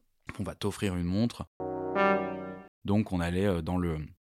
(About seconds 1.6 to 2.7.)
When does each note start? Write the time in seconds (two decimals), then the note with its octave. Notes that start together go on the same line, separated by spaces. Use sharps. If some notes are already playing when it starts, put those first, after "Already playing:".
Already playing: F#2 D#3 F#3
1.93 G3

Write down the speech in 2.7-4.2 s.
Donc on allait euh, dans le,